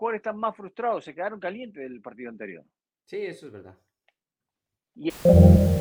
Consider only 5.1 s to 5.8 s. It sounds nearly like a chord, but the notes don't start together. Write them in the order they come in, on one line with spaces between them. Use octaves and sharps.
F3 G3 F2 D#3